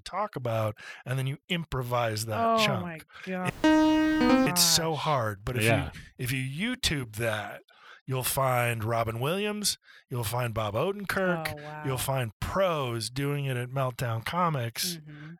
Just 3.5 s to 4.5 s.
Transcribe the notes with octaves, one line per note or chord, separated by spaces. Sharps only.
D#4
B3
C4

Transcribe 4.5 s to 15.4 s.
it's so hard but if Yeah. you if you youtube that you'll find robin williams you'll find bob odenkirk Oh, wow. you'll find pros doing it at meltdown comics Mhm.